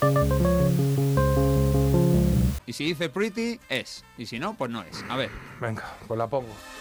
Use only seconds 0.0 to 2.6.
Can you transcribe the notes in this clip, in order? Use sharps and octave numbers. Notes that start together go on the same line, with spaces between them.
C#3 D5
D5
C#2
C5
F3 C#5
C#3
C#3
C#3
C#2 C5
C#3
C#2
C#3
F3
C#2
B1